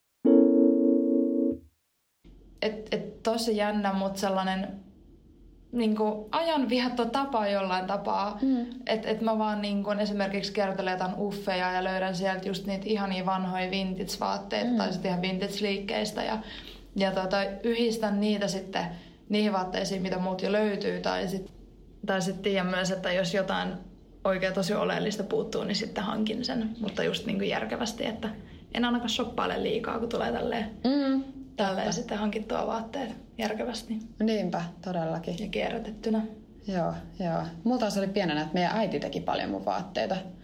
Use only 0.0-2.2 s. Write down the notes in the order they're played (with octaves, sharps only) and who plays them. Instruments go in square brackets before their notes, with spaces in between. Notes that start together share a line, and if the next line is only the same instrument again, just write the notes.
[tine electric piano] B3 C#4 E4 A4 A#4 C#5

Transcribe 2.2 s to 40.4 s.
et, et tosi jännä, mutta sellainen niin kuin ajan vietto tapa jollain tapaa. Mm. Että et mä vaan niin kuin esimerkiksi kertelen jotain uffeja ja löydän sieltä just niitä ihania vanhoja vintage-vaatteita mm. tai sitten ihan vintage-liikkeistä ja, ja tota, yhdistän niitä sitten niihin vaatteisiin, mitä muut jo löytyy. Tai sitten tai sit tiedän myös, että jos jotain oikein tosi oleellista puuttuu, niin sitten hankin sen. Mutta just niin kuin järkevästi, että en ainakaan shoppaile liikaa, kun tulee tälleen. Mm tälleen sitten hankittua vaatteet järkevästi. Niinpä, todellakin. Ja kierrätettynä. Joo, joo. Multa se oli pienenä, että meidän äiti teki paljon mun vaatteita.